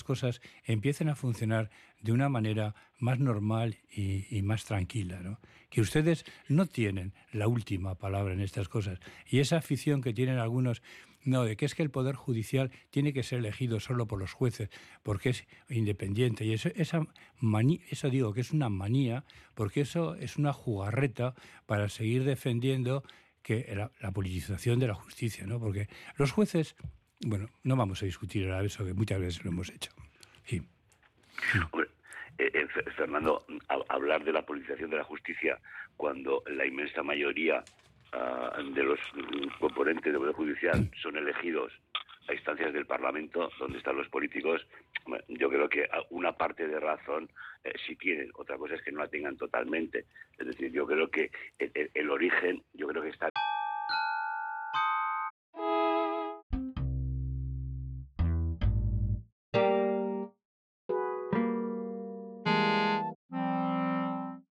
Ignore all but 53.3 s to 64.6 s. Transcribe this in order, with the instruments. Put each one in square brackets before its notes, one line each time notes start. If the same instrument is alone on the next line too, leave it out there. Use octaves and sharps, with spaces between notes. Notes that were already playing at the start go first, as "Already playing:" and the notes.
[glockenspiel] G#5 A5 D6 G6
A5 F6 F#6
A5 C6 D#6 G6 C#7
[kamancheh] E4 G#4
[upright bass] C4
C2
E2
A1 G2
[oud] G3 A#3 G4
[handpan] F#4 G#4 B4
[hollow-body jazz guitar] G3 A#3
[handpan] E3 G3 A#3 [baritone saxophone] G#3 [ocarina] A5
[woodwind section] F3 G3 C4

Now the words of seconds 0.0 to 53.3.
cosas empiecen a funcionar de una manera más normal y, y más tranquila, ¿no? Que ustedes no tienen la última palabra en estas cosas y esa afición que tienen algunos no, de que es que el Poder Judicial tiene que ser elegido solo por los jueces, porque es independiente. Y eso, esa mani- eso digo que es una manía, porque eso es una jugarreta para seguir defendiendo que la, politización de la justicia, ¿no? Porque los jueces, bueno, no vamos a discutir ahora eso, que muchas veces lo hemos hecho. Sí. Eh, eh, Fer- Fernando, hablar de la politización de la justicia cuando la inmensa mayoría ah, de los componentes del Poder Judicial son elegidos a instancias del Parlamento, donde están los políticos, yo creo que una parte de razón eh, sí tienen, otra cosa es que no la tengan totalmente. Es decir, yo creo que el, el- el origen, yo creo que está